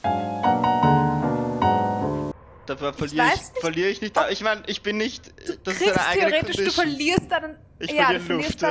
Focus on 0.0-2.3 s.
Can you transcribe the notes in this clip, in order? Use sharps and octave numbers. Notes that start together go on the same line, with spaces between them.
G#2 F#3 D4 F5 G#5
B2 F#3 A#3 D4 F#5 A#5
F#5 A#5
D#2 D3 G#3 F#5 A#5
B2 A#3 D4
G#2 F#3 B3 D4 F#5 A#5
D2 D3 G#3 D4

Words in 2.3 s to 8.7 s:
Dafür verliere ich, nicht, verliere ich nicht. Ich meine, ich bin nicht. Das ist Kriegst eine eigene theoretisch, du Condition. verlierst deinen. Ich ja, verliere du verlierst Luft, ja.